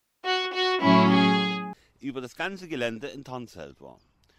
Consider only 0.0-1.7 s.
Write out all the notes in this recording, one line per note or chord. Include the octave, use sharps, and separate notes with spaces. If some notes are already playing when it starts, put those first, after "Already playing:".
F#4
F#4
A2 F#3 C#4 E4
G#4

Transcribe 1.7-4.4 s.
über das ganze Gelände ein Tarnzelt war.